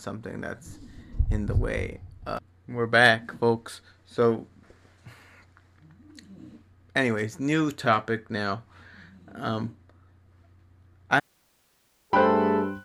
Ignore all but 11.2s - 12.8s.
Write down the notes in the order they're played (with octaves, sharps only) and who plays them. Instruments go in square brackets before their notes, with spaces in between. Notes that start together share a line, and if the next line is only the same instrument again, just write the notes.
[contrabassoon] G2 [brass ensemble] A3 G#4 A4 [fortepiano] C5 G5 [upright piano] B5 F#6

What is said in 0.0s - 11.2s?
something that's in the way. Uh, we're back, folks. So, anyways, new topic now. Um, I